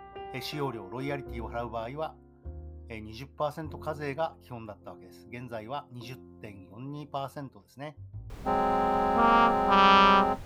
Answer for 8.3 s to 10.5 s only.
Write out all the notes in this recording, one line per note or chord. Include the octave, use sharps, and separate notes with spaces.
F#3 G#3 C4
A#3
G3